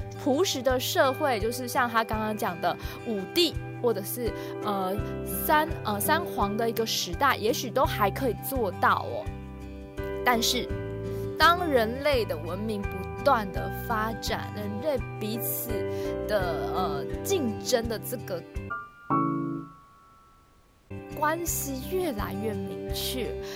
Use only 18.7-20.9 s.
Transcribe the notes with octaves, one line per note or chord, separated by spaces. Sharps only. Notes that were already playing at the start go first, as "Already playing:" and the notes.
Already playing: D6 F6
C#3 E3 A3 C#4 C#6 E6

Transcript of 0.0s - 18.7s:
朴实的社会，就是像他刚刚讲的五帝或者是呃三呃三皇的一个时代，也许都还可以做到哦。但是当人类的文明不断的发展，人类彼此的呃竞争的这个。